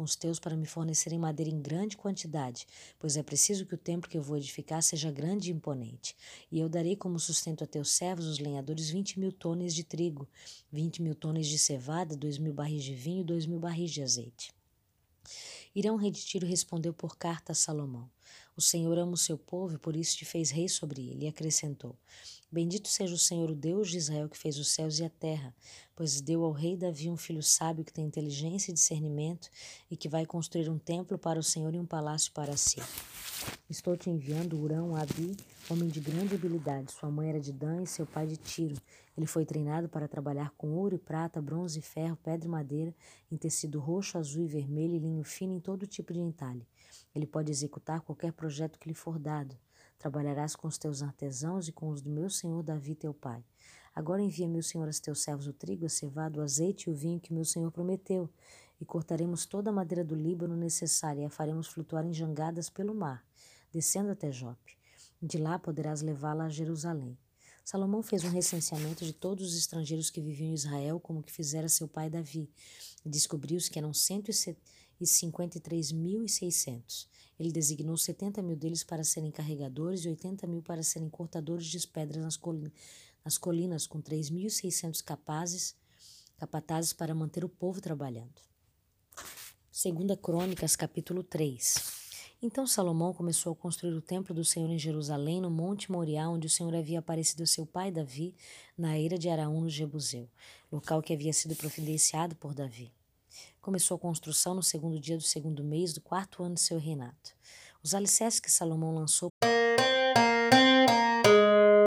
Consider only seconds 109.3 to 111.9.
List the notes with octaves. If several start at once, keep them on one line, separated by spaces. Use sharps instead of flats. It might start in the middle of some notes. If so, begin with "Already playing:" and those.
A#3
C4
A#3
C4
A#3
G#3